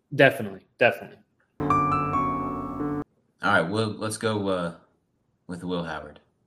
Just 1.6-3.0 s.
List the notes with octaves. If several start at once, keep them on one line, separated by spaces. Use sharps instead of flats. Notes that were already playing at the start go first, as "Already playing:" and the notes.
Already playing: G1 F#2 D3
D6
E6
G1 F#2 D3 C#6
D3